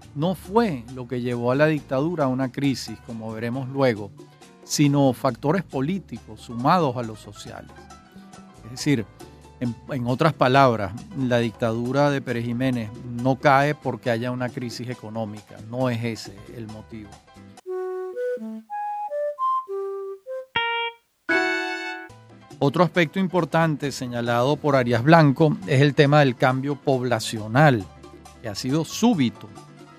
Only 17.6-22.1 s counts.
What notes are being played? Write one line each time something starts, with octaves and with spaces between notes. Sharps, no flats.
F#4
B4
A3
G#5
D5
C6
G4
C5
A#4
E4 F#4 F#5 A5 F#6 G#6 C#7